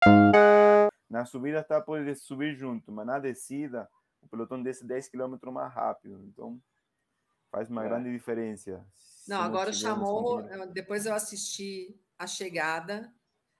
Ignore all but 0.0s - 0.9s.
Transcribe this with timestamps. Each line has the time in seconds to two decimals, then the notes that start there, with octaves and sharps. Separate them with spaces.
0.02 G#2 F5
0.34 G#3 F#5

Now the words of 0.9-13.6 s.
Na subida está pode subir junto, mas na descida o pelotão desce 10 km mais rápido. Então faz uma é. grande diferença. Não, agora chamou. Depois eu assisti a chegada